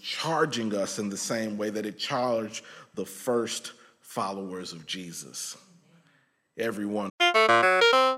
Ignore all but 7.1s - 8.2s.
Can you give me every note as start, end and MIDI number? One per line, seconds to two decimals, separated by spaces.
7.20 7.29 65
7.35 7.48 57
7.49 7.58 46
7.63 7.78 54
7.81 7.90 70
7.93 8.11 60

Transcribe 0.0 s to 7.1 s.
charging us in the same way that it charged the first followers of Jesus. Everyone